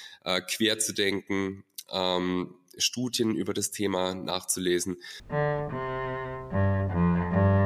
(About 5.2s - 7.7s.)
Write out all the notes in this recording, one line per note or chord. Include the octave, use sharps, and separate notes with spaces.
D3
C3
G2
F2
G2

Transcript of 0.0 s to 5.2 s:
äh, quer zu denken, ähm, Studien über das Thema nachzulesen.